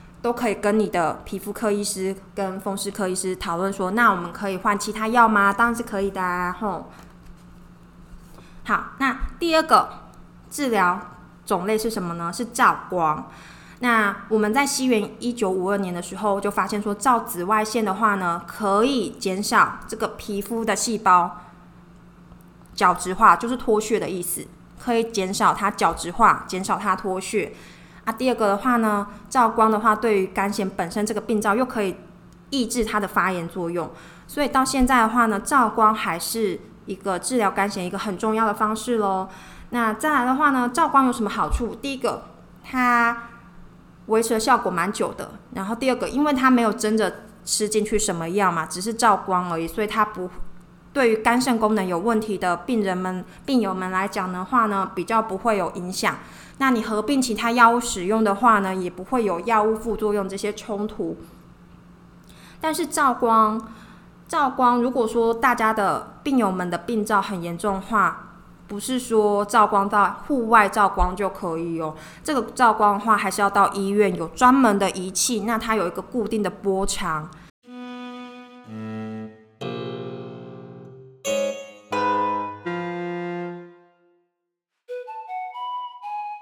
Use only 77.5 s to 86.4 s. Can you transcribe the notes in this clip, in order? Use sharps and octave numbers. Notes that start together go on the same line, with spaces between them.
B3
A2
A#1 C3
G#2 C#5
G#2 B4
F3
B4
A5
F#5
B5
G#5